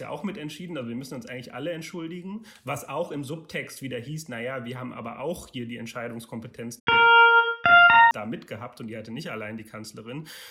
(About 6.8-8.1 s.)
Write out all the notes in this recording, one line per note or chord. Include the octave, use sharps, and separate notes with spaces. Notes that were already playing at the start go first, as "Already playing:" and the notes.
A#4
F5
A#5